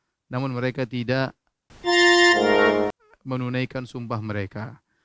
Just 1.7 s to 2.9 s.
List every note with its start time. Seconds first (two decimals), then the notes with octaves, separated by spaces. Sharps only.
1.86 F4 A#5 C6 A6
2.35 G#2 A3 A#4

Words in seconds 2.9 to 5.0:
menunaikan sumpah mereka.